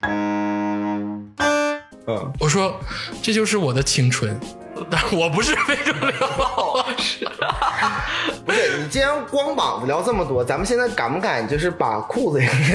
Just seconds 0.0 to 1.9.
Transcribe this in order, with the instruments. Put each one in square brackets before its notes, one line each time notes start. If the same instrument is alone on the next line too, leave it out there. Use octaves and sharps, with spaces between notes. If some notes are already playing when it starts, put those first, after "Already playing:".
[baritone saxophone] G#2 [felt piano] G#6
[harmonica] D4 [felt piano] G6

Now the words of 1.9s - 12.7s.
嗯，我说这就是我的青春，但我不是非主流。不是你既然光膀子聊这么多，咱们现在敢不敢就是把裤子也